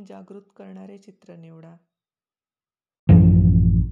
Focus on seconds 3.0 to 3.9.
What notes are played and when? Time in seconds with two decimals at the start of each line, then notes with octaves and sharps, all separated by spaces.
3.09 A1 F#2 E3 F3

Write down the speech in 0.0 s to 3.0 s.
जागृत करणारे चित्र निवडा.